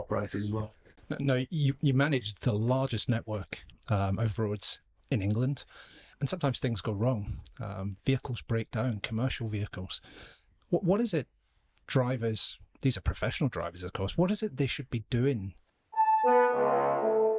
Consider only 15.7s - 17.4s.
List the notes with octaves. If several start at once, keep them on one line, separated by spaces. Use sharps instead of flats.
A5
B3
C#2
A3